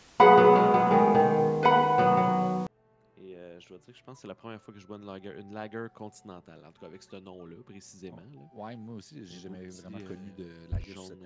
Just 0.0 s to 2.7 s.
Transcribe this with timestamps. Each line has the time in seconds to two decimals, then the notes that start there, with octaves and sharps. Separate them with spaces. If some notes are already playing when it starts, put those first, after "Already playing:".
0.20 F#3 B3 G#4 B4 F#5 B5
0.37 F#3 B3
0.55 G#3 C#4
0.74 F#3 B3
0.91 D#3 G#3
1.15 D#3
1.63 B4 F#5 B5
1.98 F#3 B3
2.17 F#3